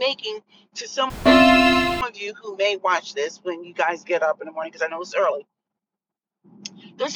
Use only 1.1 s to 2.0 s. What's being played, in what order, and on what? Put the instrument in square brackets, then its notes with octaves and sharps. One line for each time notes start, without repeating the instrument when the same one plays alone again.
[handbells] C4 C#4 [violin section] F4 E6 [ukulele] D5 E5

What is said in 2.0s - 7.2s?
of you who may watch this when you guys get up in the morning, because I know it's early, there's